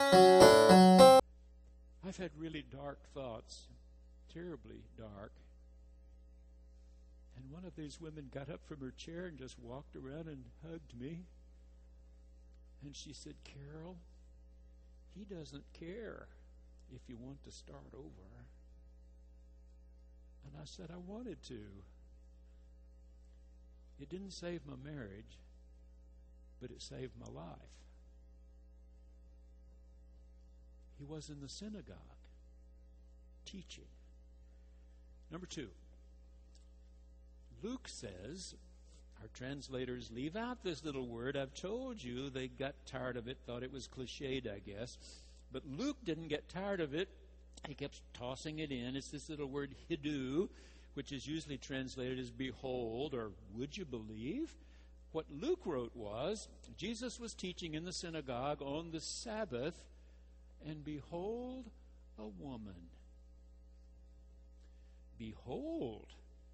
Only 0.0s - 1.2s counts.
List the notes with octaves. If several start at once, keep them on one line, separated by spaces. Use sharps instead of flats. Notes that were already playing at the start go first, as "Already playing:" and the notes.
Already playing: C#4
F#3
A2 D4
F#3
C4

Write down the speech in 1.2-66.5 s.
I've had really dark thoughts, terribly dark. And one of these women got up from her chair and just walked around and hugged me. And she said, Carol, he doesn't care if you want to start over. And I said, I wanted to. It didn't save my marriage, but it saved my life. He was in the synagogue teaching. Number two, Luke says, our translators leave out this little word. I've told you they got tired of it, thought it was cliched, I guess. But Luke didn't get tired of it. He kept tossing it in. It's this little word, idou, which is usually translated as behold or would you believe? What Luke wrote was Jesus was teaching in the synagogue on the Sabbath and behold, a woman. Behold,